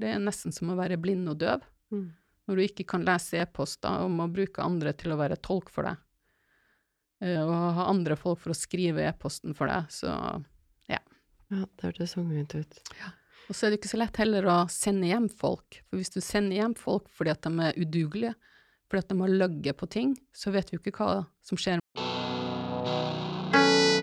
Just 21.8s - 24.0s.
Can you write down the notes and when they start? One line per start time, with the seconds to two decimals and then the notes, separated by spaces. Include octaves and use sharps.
21.97 F#2 B2 A4
22.86 F#2 D#3 F#3
23.53 C#4 A4 B4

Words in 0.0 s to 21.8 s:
Det er nesten som å være blind og døv. Mm. Når du ikke kan lese e-poster og må bruke andre til å være tolk for deg. Eh, Og ha andre folk for å skrive e-posten for deg, så Ja, Ja, det hørtes tungvint ut. Og så er det ikke så lett heller å sende hjem folk, for hvis du sender hjem folk fordi at de er udugelige, fordi at de har løyet på ting, så vet vi jo ikke hva som skjer